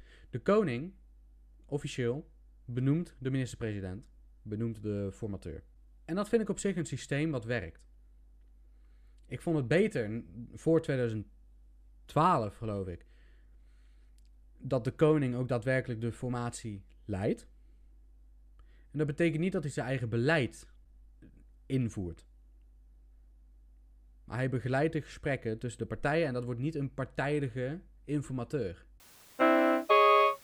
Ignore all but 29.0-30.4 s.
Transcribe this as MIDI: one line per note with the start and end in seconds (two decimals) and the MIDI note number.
29.39 29.77 60
29.39 29.77 62
29.39 29.77 64
29.88 30.26 68
29.88 30.26 73
29.88 30.26 75